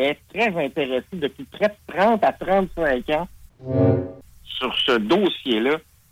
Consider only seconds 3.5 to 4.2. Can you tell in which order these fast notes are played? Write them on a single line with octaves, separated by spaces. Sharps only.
C3 F#2 A2